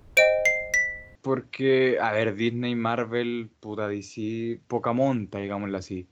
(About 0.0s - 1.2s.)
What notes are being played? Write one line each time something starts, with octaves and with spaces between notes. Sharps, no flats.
C5 D#5 G5 D7
C7
B6